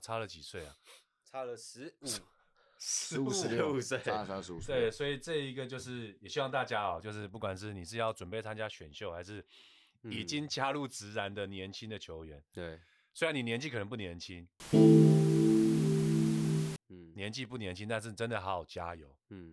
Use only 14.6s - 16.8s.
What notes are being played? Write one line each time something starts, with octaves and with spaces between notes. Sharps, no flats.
D#3 A3 C4 E4 G4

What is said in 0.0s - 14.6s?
差了几岁啊？差了十五。十五十六岁，差十五岁。对，所以这一个就是也希望大家哦，就是不管是你是要准备参加选秀，还是已经加入职篮的年轻的球员，对、嗯，虽然你年纪可能不年轻，